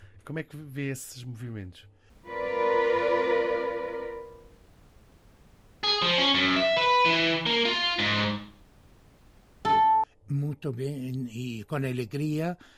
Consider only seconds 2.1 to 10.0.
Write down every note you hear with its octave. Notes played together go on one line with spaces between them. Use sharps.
C4 F4 A#4 B4 D5
G#4
F3
C#4
F#2
E5
B4
E3
A#3
F4
G#2
A4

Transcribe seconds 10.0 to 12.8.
Muito bem e com alegria.